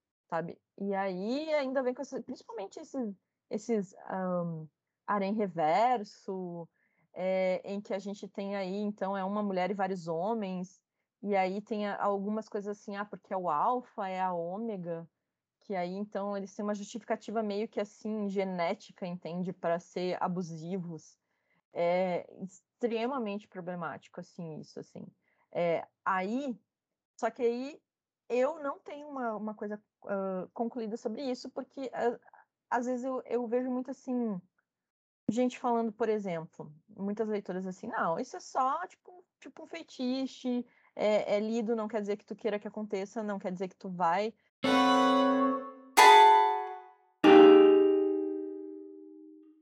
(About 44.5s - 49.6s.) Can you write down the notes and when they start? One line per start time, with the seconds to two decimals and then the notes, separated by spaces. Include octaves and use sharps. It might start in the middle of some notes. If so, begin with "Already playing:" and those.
44.64 C4 A4 B4 C#5 F#5
45.97 F#4 G#4 A5 B5
47.24 D#4 G4 G#4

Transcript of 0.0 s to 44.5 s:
sabe? E aí ainda vem com essa, principalmente esses, esses um, reverso, é, em que a gente tem aí, então, é uma mulher e vários homens, e aí tem algumas coisas assim, ah, porque é o alfa, é a ômega, que aí, então, eles têm uma justificativa meio que, assim, genética, entende, para ser abusivos é extremamente problemático, assim, isso, assim. É, aí, só que aí eu não tenho uma, uma coisa uh, concluída sobre isso, porque uh, às vezes eu, eu vejo muito assim, gente falando, por exemplo, muitas leitoras assim, não, isso é só tipo, tipo um feitiço, é, é, lido, não quer dizer que tu queira que aconteça, não quer dizer que tu vai